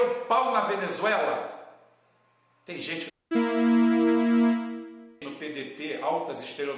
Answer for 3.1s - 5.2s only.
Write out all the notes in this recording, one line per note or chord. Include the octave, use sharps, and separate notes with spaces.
A#3 E4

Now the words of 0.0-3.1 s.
o pau na Venezuela. Tem gente